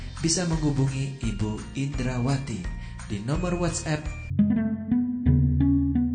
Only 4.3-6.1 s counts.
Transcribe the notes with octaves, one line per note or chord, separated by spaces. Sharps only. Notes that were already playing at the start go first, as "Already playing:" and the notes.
Already playing: F#2 C#3
G#3
B3
A3
B3
D#2 C#3 B3
C#4
B3